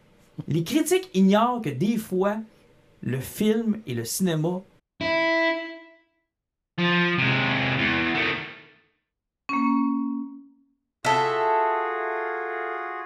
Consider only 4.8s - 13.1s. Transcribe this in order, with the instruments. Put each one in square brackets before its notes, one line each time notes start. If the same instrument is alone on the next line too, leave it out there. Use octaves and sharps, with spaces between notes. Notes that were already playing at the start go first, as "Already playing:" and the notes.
[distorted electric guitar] E4
F3
C3 G#3
E2
D#3 A3
[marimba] A#3 C#4
[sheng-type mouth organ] F4 F#4 G#4 [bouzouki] A4 E5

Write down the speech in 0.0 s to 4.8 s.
les critiques ignorent que des fois, le film et le cinéma